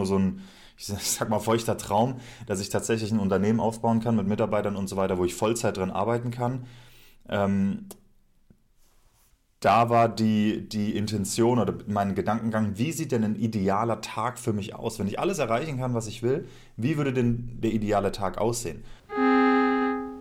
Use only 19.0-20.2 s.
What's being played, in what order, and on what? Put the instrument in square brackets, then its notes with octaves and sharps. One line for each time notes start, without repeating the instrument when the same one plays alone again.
[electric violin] C4 G#4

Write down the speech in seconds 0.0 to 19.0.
nur so ein, ich sag mal, feuchter Traum, dass ich tatsächlich ein Unternehmen aufbauen kann mit Mitarbeitern und so weiter, wo ich Vollzeit drin arbeiten kann. Ähm, da war die, die Intention oder mein Gedankengang, wie sieht denn ein idealer Tag für mich aus? Wenn ich alles erreichen kann, was ich will, wie würde denn der ideale Tag aussehen?